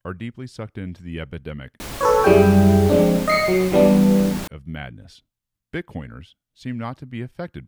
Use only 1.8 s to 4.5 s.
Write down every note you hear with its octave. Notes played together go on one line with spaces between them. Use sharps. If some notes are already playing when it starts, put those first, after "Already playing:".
A4 B4 C#5
F#2 G3 E4 G#4 G5
F3 G#3 C4 D4
D#5 C7 C#7
F#3
E3 G3 B3 D4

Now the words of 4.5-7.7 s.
of madness, Bitcoiners seem not to be affected